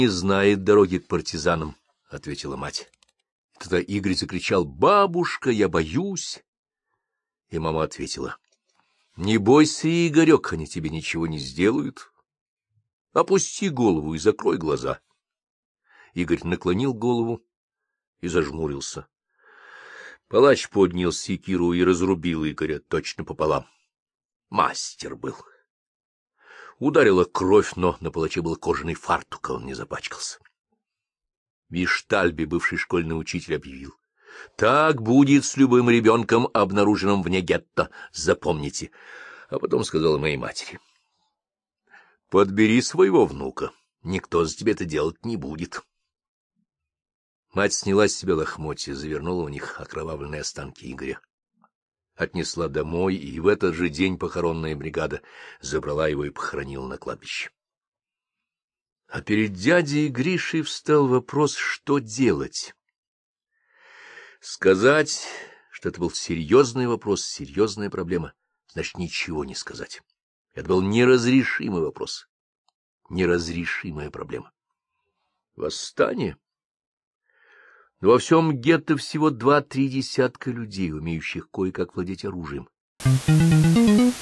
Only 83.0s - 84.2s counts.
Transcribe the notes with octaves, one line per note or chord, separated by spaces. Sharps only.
C3
D#3
E3
D#3
E3
A#3
G#3
B3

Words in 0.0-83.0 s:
не знает дороги к партизанам,— ответила мать. Тогда Игорь закричал,— Бабушка, я боюсь. И мама ответила,— Не бойся, Игорек, они тебе ничего не сделают. Опусти голову и закрой глаза. Игорь наклонил голову и зажмурился. Палач поднял секиру и разрубил Игоря точно пополам. Мастер был. Ударила кровь, но на палаче был кожаный фартук, а он не запачкался. Виштальби, бывший школьный учитель, объявил. Так будет с любым ребенком, обнаруженным вне гетто, запомните. А потом сказала моей матери. Подбери своего внука, никто за тебя это делать не будет. Мать сняла с себя лохмотья, завернула в них окровавленные останки Игоря. Отнесла домой, и в этот же день похоронная бригада забрала его и похоронила на кладбище. А перед дядей Гришей встал вопрос, что делать. Сказать, что это был серьезный вопрос, серьезная проблема, значит, ничего не сказать. Это был неразрешимый вопрос, неразрешимая проблема. Восстание? Но во всем гетто всего два-три десятка людей, умеющих кое-как владеть оружием.